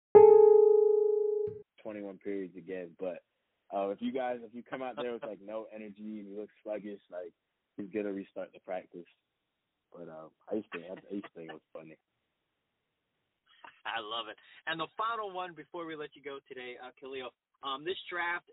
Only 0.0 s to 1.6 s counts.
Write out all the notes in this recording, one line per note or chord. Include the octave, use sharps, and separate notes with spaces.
G#4 A4